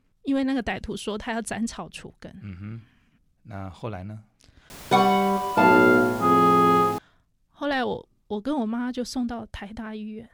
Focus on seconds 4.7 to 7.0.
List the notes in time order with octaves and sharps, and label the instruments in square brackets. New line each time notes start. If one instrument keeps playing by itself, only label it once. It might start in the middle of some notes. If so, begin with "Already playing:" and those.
[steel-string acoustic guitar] G3 [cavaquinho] B4 F#5 C#6
[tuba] B1 [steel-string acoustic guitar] A2 A5 [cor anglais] F5
[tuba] F2 [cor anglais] G#4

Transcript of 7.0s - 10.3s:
后来我我跟我妈就送到台大医院。